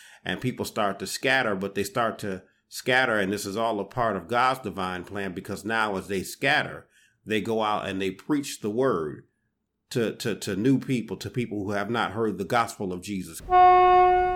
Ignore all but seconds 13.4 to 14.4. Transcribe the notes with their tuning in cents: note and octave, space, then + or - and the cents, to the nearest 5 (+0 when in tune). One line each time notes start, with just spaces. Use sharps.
F#4 -30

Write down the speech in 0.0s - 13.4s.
and people start to scatter, but they start to scatter. And this is all a part of God's divine plan because now as they scatter, they go out and they preach the word to, to, to new people, to people who have not heard the gospel of Jesus